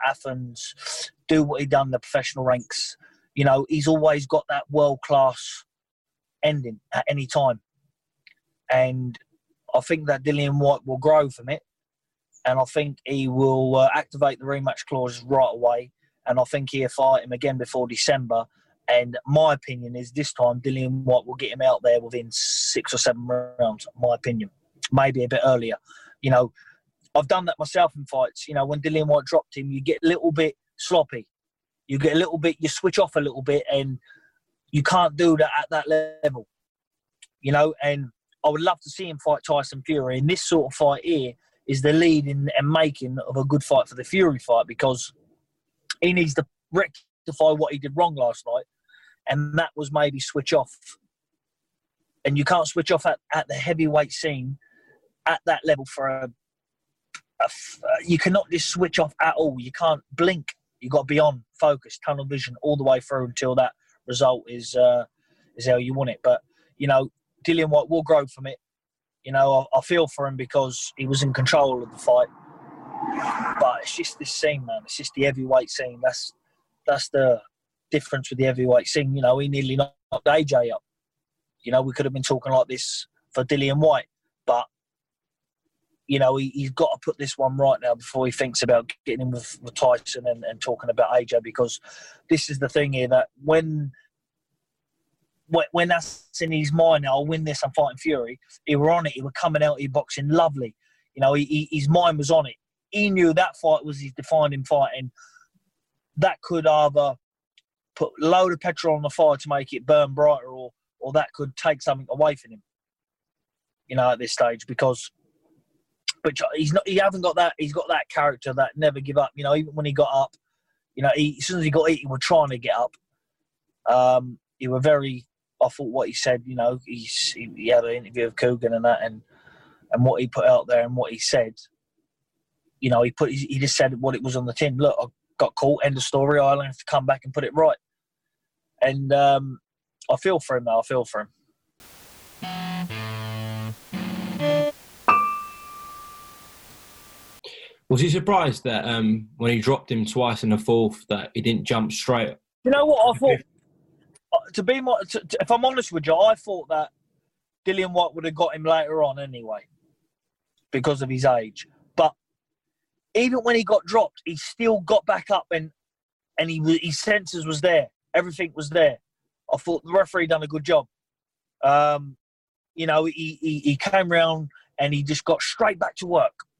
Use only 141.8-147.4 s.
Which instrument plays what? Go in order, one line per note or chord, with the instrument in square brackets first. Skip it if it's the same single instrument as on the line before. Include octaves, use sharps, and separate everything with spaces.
[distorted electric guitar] F3 F#5
A2
F#2 A2
[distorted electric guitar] D#3 E3 [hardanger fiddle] D4
[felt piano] D6 E7